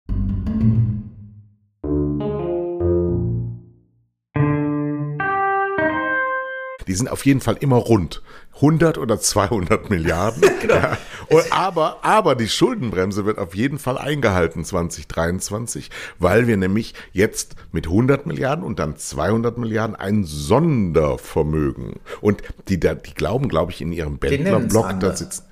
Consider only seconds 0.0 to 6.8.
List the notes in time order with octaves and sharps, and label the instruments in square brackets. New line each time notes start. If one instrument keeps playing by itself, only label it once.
[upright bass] G1
F#2
A3
A2
G#2
[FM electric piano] D2
G#3
F3
F2
A#1
[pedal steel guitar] D3
G4
D#4
C5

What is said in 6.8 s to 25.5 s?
Die sind auf jeden Fall immer rund. 100 oder 200 Milliarden. Genau. ja. Und, aber, aber die Schuldenbremse wird auf jeden Fall eingehalten 2023, weil wir nämlich jetzt mit 100 Milliarden und dann 200 Milliarden ein Sondervermögen und die, da- die glauben, glaube ich, in ihrem Bändlerblock da sitzen.